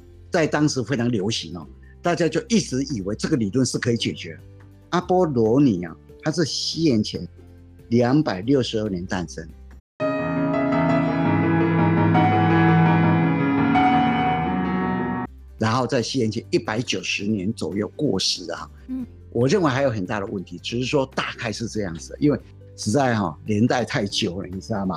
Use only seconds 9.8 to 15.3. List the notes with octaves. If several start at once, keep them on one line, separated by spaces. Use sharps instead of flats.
C#3 D#5
E2
C#3
C#3 E5
E2 E5
C#3 E5
E3
G#2
E3
E3
G#2
G#2
G#2 F#5
E3
E3
E3
G#2
G#2
C#3
C#3
D#2
D#2 F#5
D#2
C#3
E2
F#3
F#3
B2
F#3